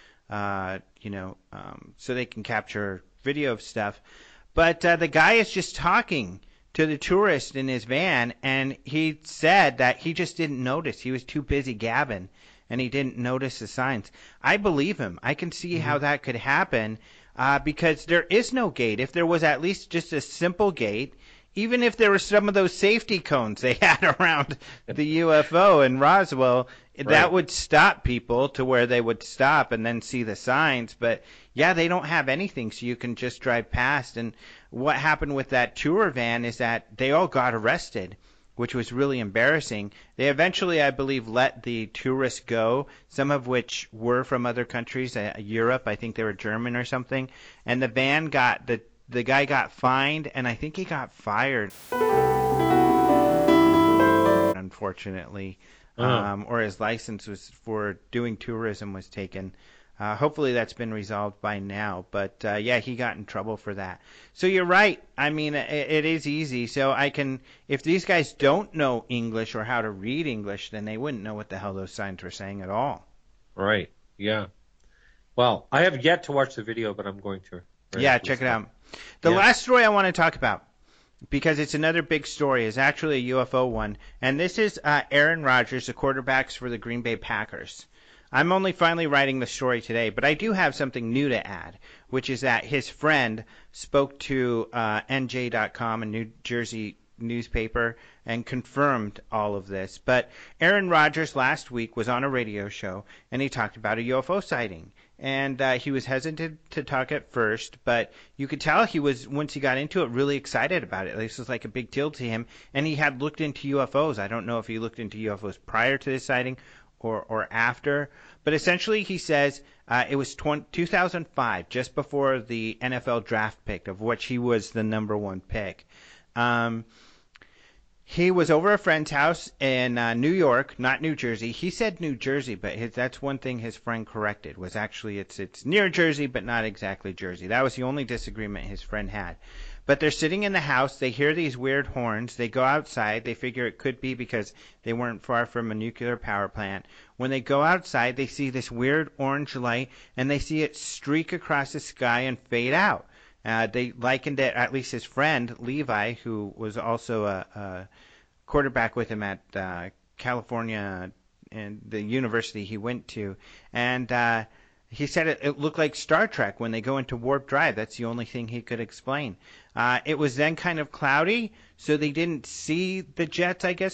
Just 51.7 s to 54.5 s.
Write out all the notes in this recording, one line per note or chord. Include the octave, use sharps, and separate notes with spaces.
B3 B4
A4
C2 G4
A4
B3
C3
E4
B3 F#4
C3
B3 D4
E3
G2 E4
G2
E4
A3
C5
A3
F#3 D5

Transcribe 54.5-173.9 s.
unfortunately, uh-huh. um, or his license was for doing tourism was taken. Uh, hopefully that's been resolved by now. But uh, yeah, he got in trouble for that. So you're right. I mean, it, it is easy. So I can, if these guys don't know English or how to read English, then they wouldn't know what the hell those signs were saying at all. Right. Yeah. Well, I have yet to watch the video, but I'm going to. Right yeah, check it out. The yeah. last story I want to talk about because it's another big story is actually a UFO one, and this is uh, Aaron Rodgers, the quarterbacks for the Green Bay Packers. I'm only finally writing the story today, but I do have something new to add, which is that his friend spoke to uh, NJ.com, a New Jersey newspaper, and confirmed all of this. But Aaron Rodgers last week was on a radio show, and he talked about a UFO sighting. And uh, he was hesitant to talk at first, but you could tell he was, once he got into it, really excited about it. This was like a big deal to him. And he had looked into UFOs. I don't know if he looked into UFOs prior to this sighting or, or after. But essentially, he says uh, it was 20, 2005, just before the NFL draft pick, of which he was the number one pick. Um, he was over a friend's house in uh, New York, not New Jersey. He said New Jersey, but his, that's one thing his friend corrected was actually it's it's near Jersey, but not exactly Jersey. That was the only disagreement his friend had. But they're sitting in the house. They hear these weird horns. They go outside. They figure it could be because they weren't far from a nuclear power plant. When they go outside, they see this weird orange light and they see it streak across the sky and fade out. Uh, they likened it, at least his friend Levi, who was also a, a quarterback with him at uh, California and the university he went to, and uh, he said it, it looked like Star Trek when they go into warp drive. That's the only thing he could explain. Uh, it was then kind of cloudy, so they didn't see the jets, I guess,